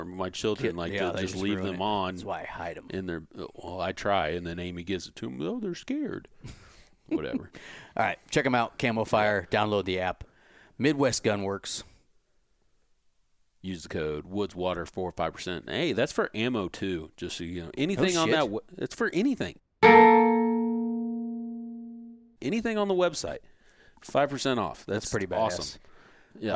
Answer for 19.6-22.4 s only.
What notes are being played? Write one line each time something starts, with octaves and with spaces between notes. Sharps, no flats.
A#3 A4